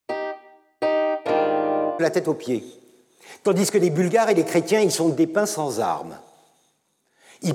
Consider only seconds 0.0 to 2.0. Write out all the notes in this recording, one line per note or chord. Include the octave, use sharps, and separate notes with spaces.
D#4 G4
D#4 G4
G#2 D#3 G3 D4 F4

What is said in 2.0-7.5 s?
la tête aux pieds tandis que les Bulgares et les chrétiens y sont dépeints sans armes. Il